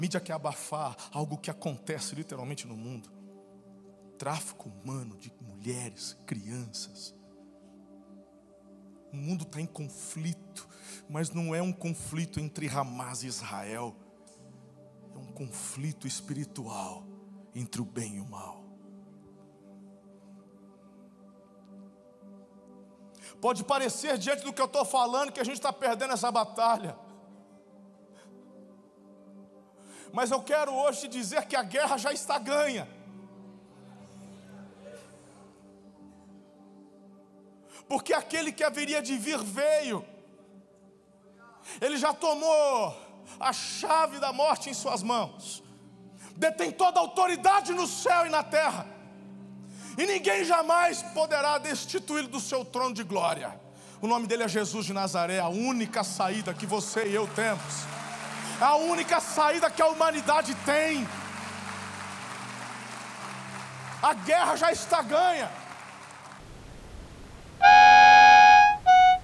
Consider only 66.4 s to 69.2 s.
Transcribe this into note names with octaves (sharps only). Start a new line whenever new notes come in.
F#5 G#5
F#5